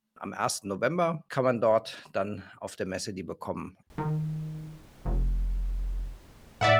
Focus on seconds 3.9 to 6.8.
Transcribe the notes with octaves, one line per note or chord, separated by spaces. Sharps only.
D#3
F1
A2 D5 E5 F#5